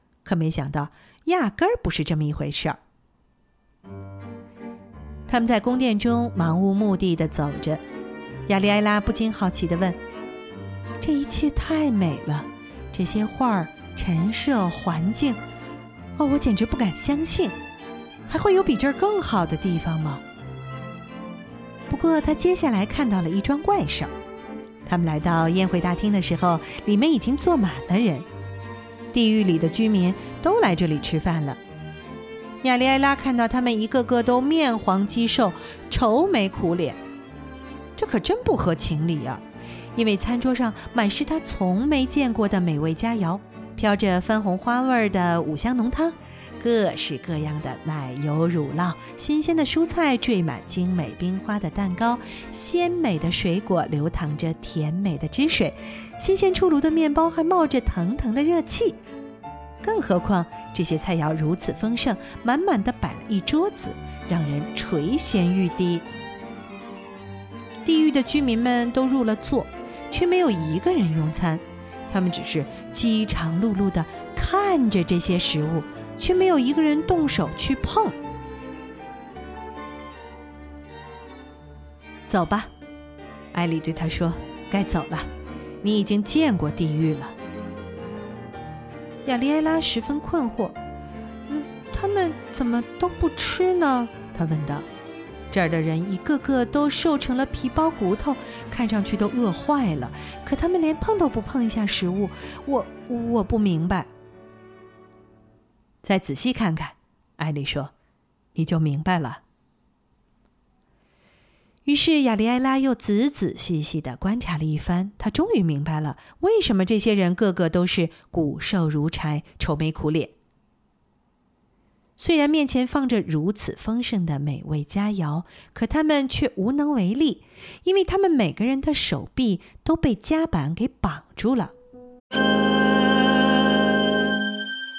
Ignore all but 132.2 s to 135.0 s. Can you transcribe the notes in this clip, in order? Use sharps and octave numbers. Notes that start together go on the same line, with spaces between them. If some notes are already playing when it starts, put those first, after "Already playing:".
D#2 G#3 C4 G6